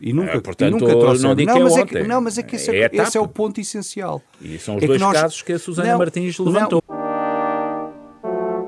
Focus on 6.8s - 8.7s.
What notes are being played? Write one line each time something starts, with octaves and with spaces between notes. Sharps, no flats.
D#3 A#3 D4 D#4 G4
F3 F#3 A3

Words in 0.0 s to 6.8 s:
E nunca, é, portanto, e nunca trouxemos. Não, digo não, mas, é que, não, mas é que esse é, é esse é o ponto essencial. E são os é dois nós, casos que a Susana não, Martins levantou.